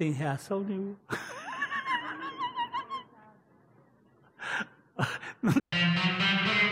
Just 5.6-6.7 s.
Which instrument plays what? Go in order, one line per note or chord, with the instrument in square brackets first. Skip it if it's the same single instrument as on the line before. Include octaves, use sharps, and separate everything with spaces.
[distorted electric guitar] F3
F#3
G3
A3
G#3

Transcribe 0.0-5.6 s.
tem reação nenhuma. Não